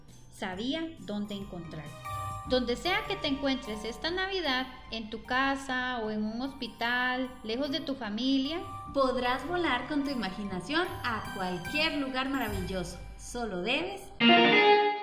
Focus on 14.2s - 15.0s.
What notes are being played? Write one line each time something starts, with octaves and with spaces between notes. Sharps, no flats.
A#3
F4
A#4
D4
G#4